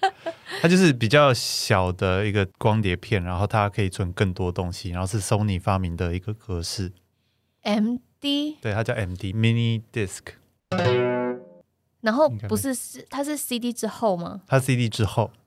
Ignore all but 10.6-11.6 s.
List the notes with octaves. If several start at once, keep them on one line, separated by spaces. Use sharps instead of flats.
F#3
F3
B2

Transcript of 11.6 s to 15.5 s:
然后不是是它是 CD 之后吗？它 CD 之后。